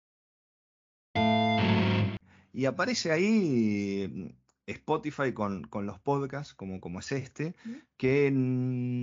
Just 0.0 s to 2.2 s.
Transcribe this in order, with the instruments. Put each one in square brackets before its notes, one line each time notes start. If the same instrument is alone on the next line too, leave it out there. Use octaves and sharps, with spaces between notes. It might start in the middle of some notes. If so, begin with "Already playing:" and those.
[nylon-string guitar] A2 [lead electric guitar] F5
[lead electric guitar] G#2 F#3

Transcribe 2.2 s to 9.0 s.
Y aparece ahí mm, Spotify con, con los podcasts como, como es este, que